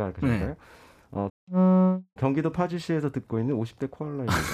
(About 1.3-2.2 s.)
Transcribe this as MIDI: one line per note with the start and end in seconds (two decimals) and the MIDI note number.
1.50 1.94 54